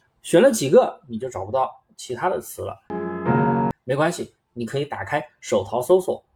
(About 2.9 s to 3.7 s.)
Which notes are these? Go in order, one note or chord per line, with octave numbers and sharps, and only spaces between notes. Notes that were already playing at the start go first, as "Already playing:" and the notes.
Already playing: F#2 F3 G#3 G#4
D#2 C#3 F#3 A#3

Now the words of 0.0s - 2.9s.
选了几个你就找不到其他的词了。